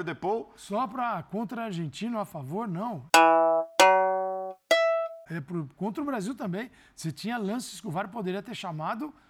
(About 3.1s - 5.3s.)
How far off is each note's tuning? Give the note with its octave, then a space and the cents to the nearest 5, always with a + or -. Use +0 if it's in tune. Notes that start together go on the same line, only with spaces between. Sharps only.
E3 -10
F#3 +35
E5 +5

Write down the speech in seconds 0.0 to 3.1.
Depou. Só para contra a Argentina a favor, não.